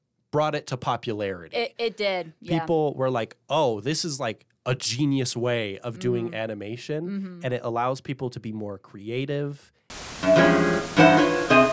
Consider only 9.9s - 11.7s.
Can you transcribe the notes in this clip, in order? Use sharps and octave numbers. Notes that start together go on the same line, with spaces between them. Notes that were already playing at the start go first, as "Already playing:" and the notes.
F#2
E2 F3 G3 G#3 C#4
G2 E3 D#4 C5 F#5
F4 B4 C#5
C3 C4 G#4 D#5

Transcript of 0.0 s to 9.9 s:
brought it to popularity. It, it did. Yeah. People were like, "Oh, this is like a genius way of Mm-hmm. doing animation and it allows people to be more creative